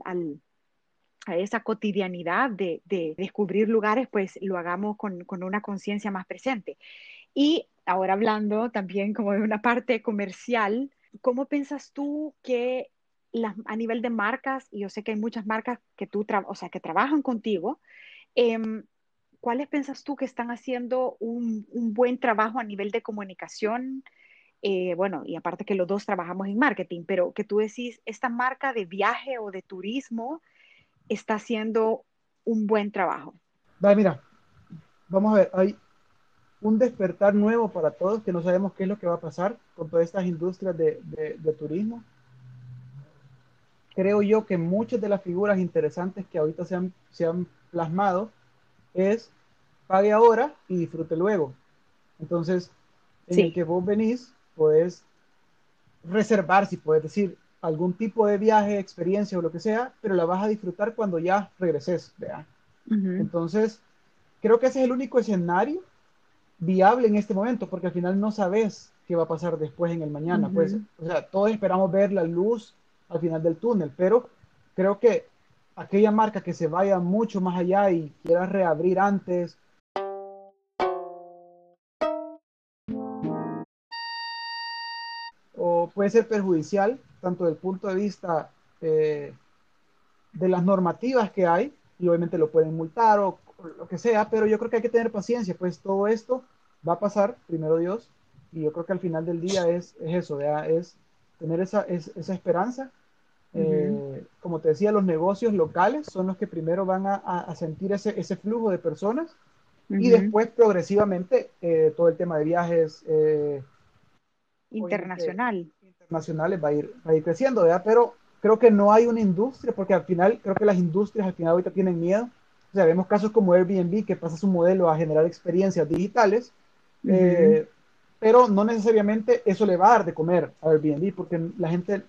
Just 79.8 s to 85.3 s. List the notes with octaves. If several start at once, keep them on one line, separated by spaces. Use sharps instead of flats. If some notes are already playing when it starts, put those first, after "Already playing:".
G3
F3 F#4 C#5
D#4 E5
A3 C4
E3 A#3 D#4 E4 G4 G#4
A#5